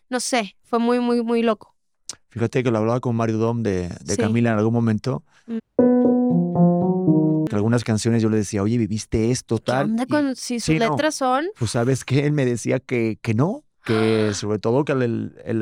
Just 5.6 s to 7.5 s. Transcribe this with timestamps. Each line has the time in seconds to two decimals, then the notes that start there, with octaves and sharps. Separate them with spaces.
5.79 B3
6.05 B3
6.30 F3
6.55 F3
6.82 F#3
7.07 D#3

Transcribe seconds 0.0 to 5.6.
No sé, fue muy, muy, muy loco. Fíjate que lo hablaba con Mario Dom de, de Sí. Camila en algún momento, Mm.